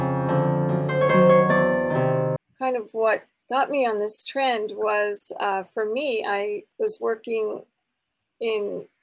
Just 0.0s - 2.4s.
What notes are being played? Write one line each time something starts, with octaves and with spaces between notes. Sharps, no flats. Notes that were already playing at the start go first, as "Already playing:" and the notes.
Already playing: F2 C#3
D3 F3
F#2
C5
C#5
D#3 F#3 C5
C#5
E2 D5
C3 D#3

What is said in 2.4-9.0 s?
kind of what got me on this trend was uh, for me, I was working in